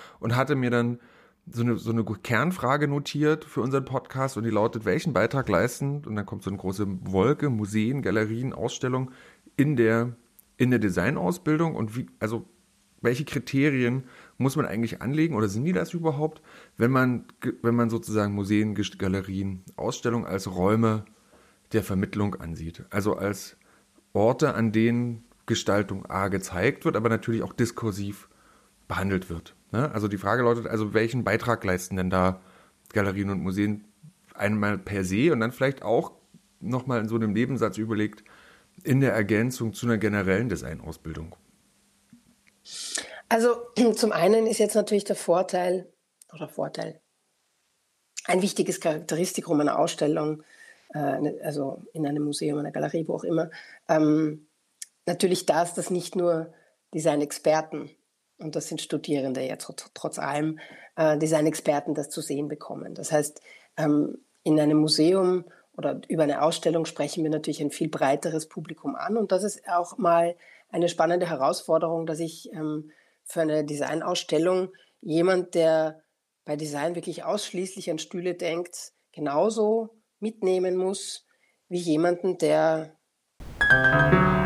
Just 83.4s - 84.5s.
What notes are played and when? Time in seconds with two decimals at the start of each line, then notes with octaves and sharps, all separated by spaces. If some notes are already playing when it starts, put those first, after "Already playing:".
83.61 G#6
83.70 C3 G6
83.84 G6
83.92 D2
83.99 G6
84.12 F#3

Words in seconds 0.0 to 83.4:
Und hatte mir dann so eine, so eine Kernfrage notiert für unseren Podcast und die lautet, welchen Beitrag leisten, und dann kommt so eine große Wolke, Museen, Galerien, Ausstellungen in der, in der Designausbildung. Und wie, also welche Kriterien muss man eigentlich anlegen oder sind die das überhaupt, wenn man, wenn man sozusagen Museen, Galerien, Ausstellungen als Räume der Vermittlung ansieht? Also als Orte, an denen Gestaltung A gezeigt wird, aber natürlich auch diskursiv behandelt wird. Ne? Also die Frage lautet also, welchen Beitrag leisten denn da Galerien und Museen einmal per se und dann vielleicht auch nochmal in so einem Nebensatz überlegt, in der Ergänzung zu einer generellen Designausbildung? Also zum einen ist jetzt natürlich der Vorteil oder Vorteil, ein wichtiges Charakteristikum einer Ausstellung äh, also in einem Museum, einer Galerie, wo auch immer, ähm, natürlich das, dass nicht nur Designexperten, und das sind Studierende jetzt trotz allem, äh, Designexperten das zu sehen bekommen. Das heißt, ähm, in einem Museum oder über eine Ausstellung sprechen wir natürlich ein viel breiteres Publikum an. Und das ist auch mal eine spannende Herausforderung, dass ich ähm, für eine Designausstellung jemand, der bei Design wirklich ausschließlich an Stühle denkt, genauso mitnehmen muss wie jemanden, der